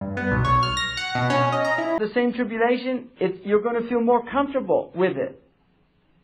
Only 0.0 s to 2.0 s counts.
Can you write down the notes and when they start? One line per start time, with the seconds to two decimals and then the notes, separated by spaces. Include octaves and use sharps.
0.01 G2
0.17 B3
0.32 B1
0.45 C#5
0.63 F6
0.77 A#6
0.97 F#5
1.15 B2
1.30 C#4
1.52 D#5
1.65 A#5
1.78 E4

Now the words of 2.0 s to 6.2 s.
the same tribulation, it, you're going to feel more comfortable with it.